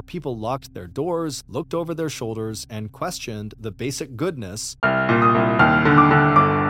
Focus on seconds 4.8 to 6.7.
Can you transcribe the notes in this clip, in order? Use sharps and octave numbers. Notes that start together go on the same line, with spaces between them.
C2 F6
A#2
D#6
C2
D#2 F6
D3
D6
D3
G1 D6